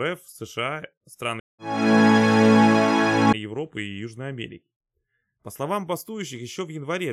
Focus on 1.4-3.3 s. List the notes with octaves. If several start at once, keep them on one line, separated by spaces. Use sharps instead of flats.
A2 E3 A3 C#4 G#5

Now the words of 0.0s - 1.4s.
РФ, США, страны